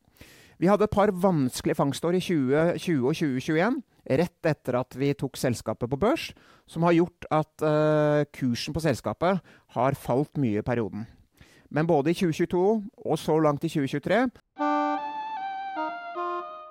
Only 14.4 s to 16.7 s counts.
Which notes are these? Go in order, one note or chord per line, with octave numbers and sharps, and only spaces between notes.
D4 G5
A5
G5
D#4 F5
F4 D#5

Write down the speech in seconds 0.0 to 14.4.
Vi hadde et par vanskelige fangstår i 2020 og 2021, rett etter at vi tok selskapet på børs, som har gjort at eh, kursen på selskapet har falt mye i perioden. Men både i 2022 og så langt i 2023